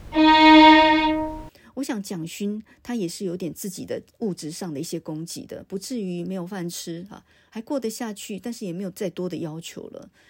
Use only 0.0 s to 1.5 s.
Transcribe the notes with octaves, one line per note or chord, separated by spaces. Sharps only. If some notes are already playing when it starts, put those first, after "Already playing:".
D#4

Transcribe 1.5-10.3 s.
我想蒋勋他也是有点自己的物质上的一些供给的，不至于没有饭吃，哈，还过得下去，但是也没有再多的要求了。